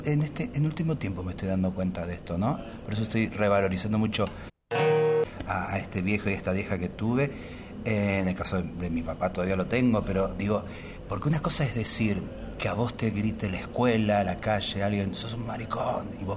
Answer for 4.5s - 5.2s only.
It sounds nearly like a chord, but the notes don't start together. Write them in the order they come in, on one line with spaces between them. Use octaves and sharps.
A#2 F#3 D#3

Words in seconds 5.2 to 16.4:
a, este viejo y esta vieja que tuve. Eh, en el caso de, mi papá todavía lo tengo, pero digo, porque una cosa es decir que a vos te grite la escuela, la calle, alguien, sos un maricón, y vos